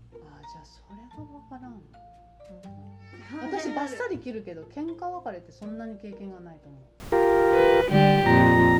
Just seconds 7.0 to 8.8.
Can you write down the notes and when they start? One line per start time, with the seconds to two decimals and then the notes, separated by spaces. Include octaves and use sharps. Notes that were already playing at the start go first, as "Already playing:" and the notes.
7.12 F4 G4 A#4
7.52 B4
7.89 D3 G3 G4
8.26 F2 A#2 A#5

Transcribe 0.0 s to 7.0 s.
あじゃあそれが分からん、うん、私バッサリ切るけど喧嘩別れってそんなに経験がないと思う。